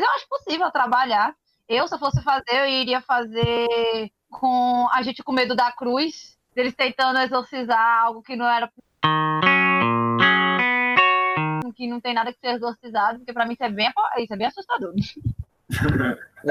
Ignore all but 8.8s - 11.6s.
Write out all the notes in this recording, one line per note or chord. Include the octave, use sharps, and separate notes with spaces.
D#3
F#3 C#4
A#2
F#3 C#4 G#4
B3
F#4 C#5
D#3